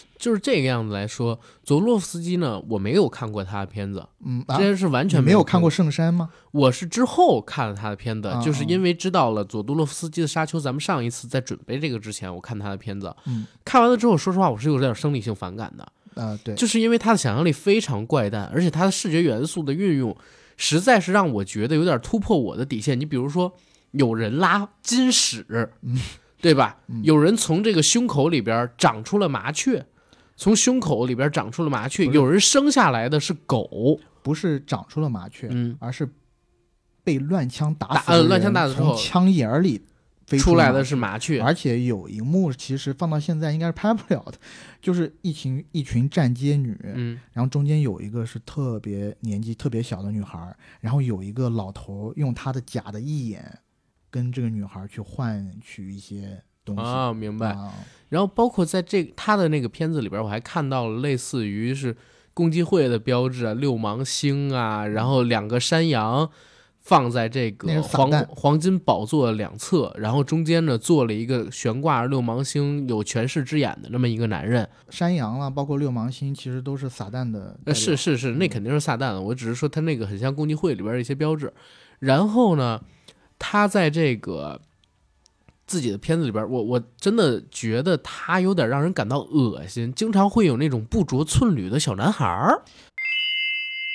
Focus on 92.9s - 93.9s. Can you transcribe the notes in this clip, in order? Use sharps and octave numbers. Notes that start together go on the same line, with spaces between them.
C7
E7
F#7
F7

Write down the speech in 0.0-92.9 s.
就是这个样子来说，佐洛夫斯基呢，我没有看过他的片子，嗯啊，这件事完全没有看过过。《圣山》吗？我是之后看了他的片子，啊就是因为知道了佐杜洛夫斯基的《沙丘》，咱们上一次在准备这个之前，我看他的片子，嗯，看完了之后，说实话，我是有点生理性反感的，呃，对，就是因为他的想象力非常怪诞，而且他的视觉元素的运用，实在是让我觉得有点突破我的底线。你比如说，有人拉金屎，嗯对吧？嗯。有人从这个胸口里边长出了麻雀，从胸口里边长出了麻雀，有人生下来的是狗，不是长出了麻雀，嗯，而是被乱枪打打死乱枪打死之后从枪眼儿里飞出来的是麻雀，而且有一幕其实放到现在应该是拍不了的，就是一群一群站街女，嗯。然后中间有一个是特别年纪特别小的女孩，然后有一个老头用他的假的义眼跟这个女孩去换取一些东西。啊，明白。啊然后包括在这他的那个片子里边，我还看到了类似于是共济会的标志啊，六芒星啊，然后两个山羊放在这个黄旦黄金宝座两侧，然后中间呢做了一个悬挂着六芒星、有权势之眼的那么一个男人。山羊啊，包括六芒星，其实都是撒旦的代呃，是是是，那肯定是撒旦的。我只是说他那个很像共济会里边的一些标志。然后呢，他在这个自己的片子里边，我我真的觉得他有点让人感到恶心，经常会有那种不着寸缕的小男孩儿